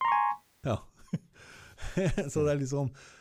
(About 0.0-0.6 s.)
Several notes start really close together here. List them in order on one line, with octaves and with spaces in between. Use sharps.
C6 A#5 C#6 G#5